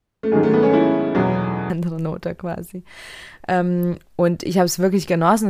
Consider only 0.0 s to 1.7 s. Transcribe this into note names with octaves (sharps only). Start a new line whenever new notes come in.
A3
G#2 D#3 F#3 G#3
A3
B3
C#4
E4
E2 B2 F#3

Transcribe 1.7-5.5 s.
andere Note quasi. Ähm, und ich habe es wirklich genossen